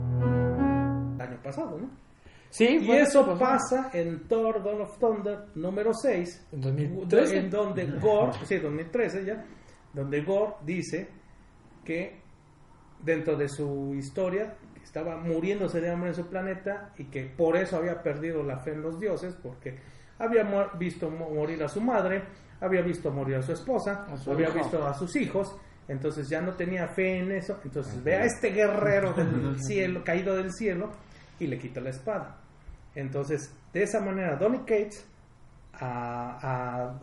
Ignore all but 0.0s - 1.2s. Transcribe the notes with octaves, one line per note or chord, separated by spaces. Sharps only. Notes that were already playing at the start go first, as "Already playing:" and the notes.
Already playing: E2 B2
B3
C#4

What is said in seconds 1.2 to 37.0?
año pasado, ¿no? Sí, Y bueno, eso pasó. pasa en Thor Dawn of Thunder número 6, En 2013. en donde Gore, sí, 2013 ya, donde Gore dice que dentro de su historia que estaba muriéndose de hambre en su planeta y que por eso había perdido la fe en los dioses, porque había mu- visto mo- morir a su madre, había visto morir a su esposa, A su había hijo. visto a sus hijos, entonces ya no tenía fe en eso, entonces ve a este guerrero del cielo, caído del cielo, y le quita la espada. Entonces, de esa manera, Donny Cates a-